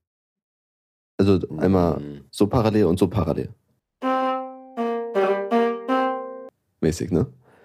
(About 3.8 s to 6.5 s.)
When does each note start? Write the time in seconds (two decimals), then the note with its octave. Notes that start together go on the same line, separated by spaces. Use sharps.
4.03 C4
4.78 A#3
5.15 G3
5.51 A#3
5.89 C4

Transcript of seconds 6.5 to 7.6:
Mäßig, ne?